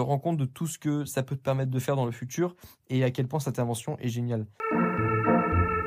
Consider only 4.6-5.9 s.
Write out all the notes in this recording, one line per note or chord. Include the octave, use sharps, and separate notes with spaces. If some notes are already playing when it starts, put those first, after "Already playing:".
Already playing: A4
F3 A#3 D#4
A2 A4
F3 A#3 D#4
F2 A4